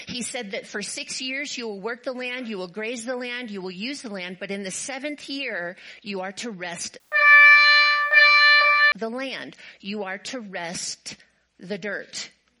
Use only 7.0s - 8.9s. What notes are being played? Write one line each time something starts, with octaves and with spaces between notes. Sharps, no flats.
D5
D5
D5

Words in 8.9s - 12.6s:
the land. You are to rest the dirt.